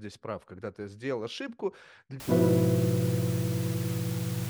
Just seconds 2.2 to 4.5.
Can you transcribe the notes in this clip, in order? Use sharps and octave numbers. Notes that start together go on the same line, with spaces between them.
G#2 B2 F3 E4 B4 E5